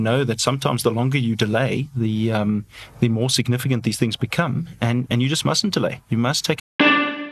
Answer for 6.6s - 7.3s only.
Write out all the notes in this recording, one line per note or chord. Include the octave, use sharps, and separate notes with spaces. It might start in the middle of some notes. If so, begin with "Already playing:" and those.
D4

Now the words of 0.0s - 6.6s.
know that sometimes the longer you delay, the, um, the more significant these things become. And, and you just mustn't delay. You must take